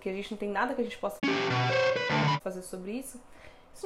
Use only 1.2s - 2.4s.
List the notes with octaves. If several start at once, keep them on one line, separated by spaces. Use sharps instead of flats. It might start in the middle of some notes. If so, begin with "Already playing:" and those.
C#4 G4
B2
C5 C#5
B4
D2 D3
D3 B5